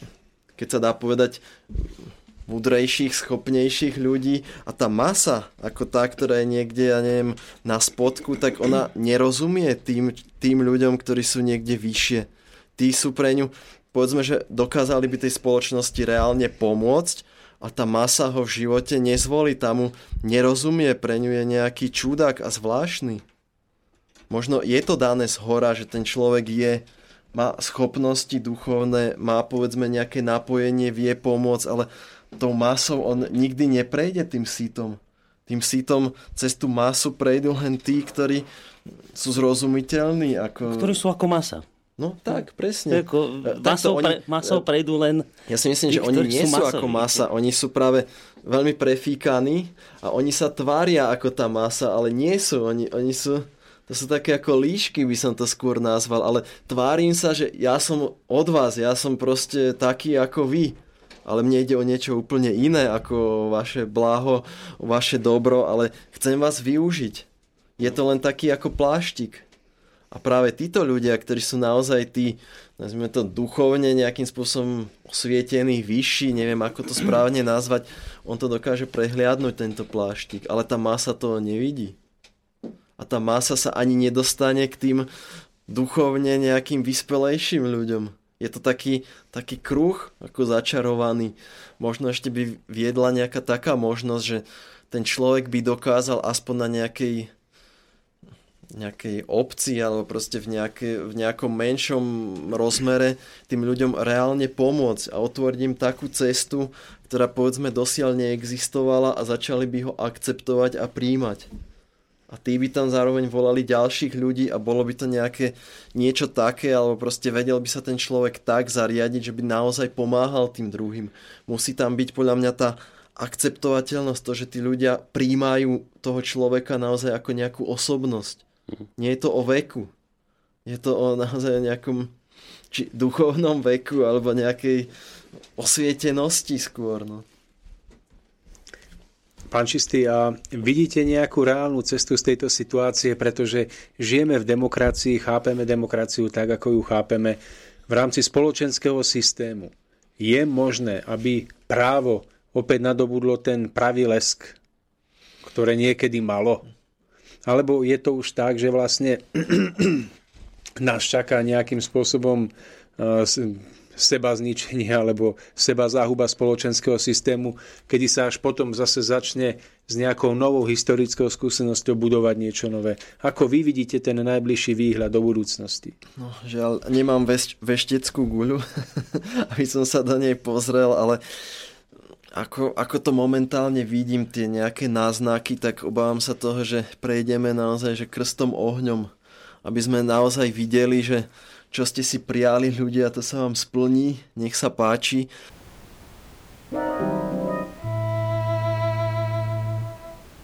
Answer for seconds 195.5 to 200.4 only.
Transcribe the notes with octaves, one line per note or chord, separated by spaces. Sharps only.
C4 D#4 A#4 D5 E5 F#5
D#4 C#5 D#5
D#3 F#3 G3 C4 E4 G4
F#3 C4 D4 E4
D#5
A2 E4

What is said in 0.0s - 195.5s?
keď sa dá povedať, múdrejších, schopnejších ľudí a tá masa, ako tá, ktorá je niekde, ja neviem, na spodku, tak ona nerozumie tým, tým ľuďom, ktorí sú niekde vyššie. Tí sú pre ňu, povedzme, že dokázali by tej spoločnosti reálne pomôcť a tá masa ho v živote nezvolí, tam mu nerozumie, pre ňu je nejaký čudák a zvláštny. Možno je to dané z hora, že ten človek je má schopnosti duchovné, má povedzme nejaké napojenie, vie pomôcť, ale tou masou on nikdy neprejde tým sítom. Tým sítom cez tú masu prejdú len tí, ktorí sú zrozumiteľní. Ako... Ktorí sú ako masa. No tak, presne. Ako, masou, oni, pre, masou prejdú len... Ja si myslím, tí, že oni nie sú, sú ako masa, oni sú práve veľmi prefíkaní a oni sa tvária ako tá masa, ale nie sú. Oni, oni sú... To sú také ako líšky, by som to skôr nazval, ale tvárim sa, že ja som od vás, ja som proste taký ako vy ale mne ide o niečo úplne iné ako vaše blaho, vaše dobro, ale chcem vás využiť. Je to len taký ako pláštik. A práve títo ľudia, ktorí sú naozaj tí, nazvime to duchovne nejakým spôsobom osvietení, vyšší, neviem ako to správne nazvať, on to dokáže prehliadnúť tento pláštik, ale tá masa to nevidí. A tá masa sa ani nedostane k tým duchovne nejakým vyspelejším ľuďom je to taký, taký kruh, ako začarovaný. Možno ešte by viedla nejaká taká možnosť, že ten človek by dokázal aspoň na nejakej nejakej obci alebo proste v, nejaké, v nejakom menšom rozmere tým ľuďom reálne pomôcť a otvoriť im takú cestu, ktorá povedzme dosiaľ neexistovala a začali by ho akceptovať a príjmať a tí by tam zároveň volali ďalších ľudí a bolo by to nejaké niečo také, alebo proste vedel by sa ten človek tak zariadiť, že by naozaj pomáhal tým druhým. Musí tam byť podľa mňa tá akceptovateľnosť, to, že tí ľudia príjmajú toho človeka naozaj ako nejakú osobnosť. Nie je to o veku. Je to o naozaj nejakom či duchovnom veku alebo nejakej osvietenosti skôr. No. Pán Čistý, a vidíte nejakú reálnu cestu z tejto situácie, pretože žijeme v demokracii, chápeme demokraciu tak, ako ju chápeme v rámci spoločenského systému. Je možné, aby právo opäť nadobudlo ten pravý lesk, ktoré niekedy malo? Alebo je to už tak, že vlastne nás čaká nejakým spôsobom seba zničenie alebo seba záhuba spoločenského systému, kedy sa až potom zase začne s nejakou novou historickou skúsenosťou budovať niečo nové. Ako vy vidíte ten najbližší výhľad do budúcnosti? No, žiaľ, nemám veš- vešteckú guľu, aby som sa do nej pozrel, ale ako, ako to momentálne vidím, tie nejaké náznaky, tak obávam sa toho, že prejdeme naozaj že krstom ohňom, aby sme naozaj videli, že čo ste si prijali ľudia, to sa vám splní, nech sa páči